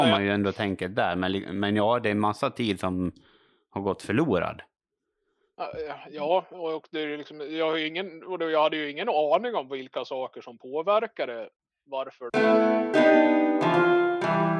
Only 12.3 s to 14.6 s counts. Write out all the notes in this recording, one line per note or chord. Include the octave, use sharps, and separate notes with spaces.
A3 B3 E4
B3 D4 D#4 G4
E3 F3
F4
E3 G3